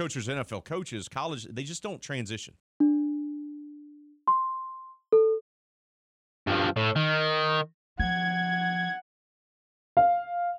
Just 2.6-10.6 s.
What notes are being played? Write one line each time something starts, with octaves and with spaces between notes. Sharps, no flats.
D4
C6
A4
G2 F3
A2
D#3
F3 F#5 G#6
F5